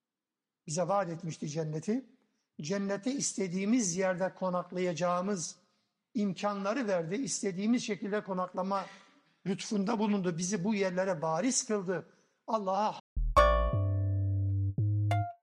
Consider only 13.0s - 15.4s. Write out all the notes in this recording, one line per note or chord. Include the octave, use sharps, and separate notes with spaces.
D#1
A1 C3 D5 C#6
G2
G#2
F5